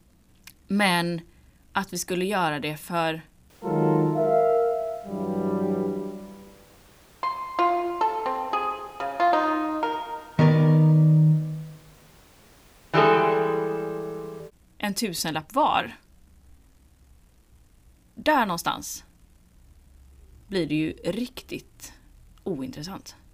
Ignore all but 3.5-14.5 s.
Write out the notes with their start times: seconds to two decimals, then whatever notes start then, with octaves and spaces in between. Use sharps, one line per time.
3.63 D#3 F#3 G#3 F4 A4 A#4
4.15 A#4 E5 F5
5.06 G2 E3 F#3 G3
7.23 C6
7.59 F4
8.01 A4
8.26 C4
8.53 G#4
9.00 C#3
9.20 F4
9.33 D#4
9.83 A#4
10.39 D#3 B3 A#4 D5
12.94 E3 G3 G#3 A4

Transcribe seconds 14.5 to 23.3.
en tusenlapp var där någonstans blir det ju riktigt ointressant.